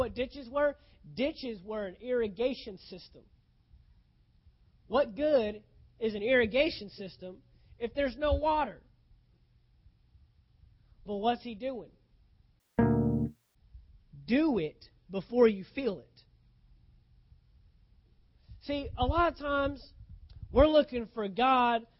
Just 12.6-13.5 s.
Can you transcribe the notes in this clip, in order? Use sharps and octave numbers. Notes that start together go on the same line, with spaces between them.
D2 A#2 A#3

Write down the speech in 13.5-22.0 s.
Do it before you feel it. See, a lot of times we're looking for God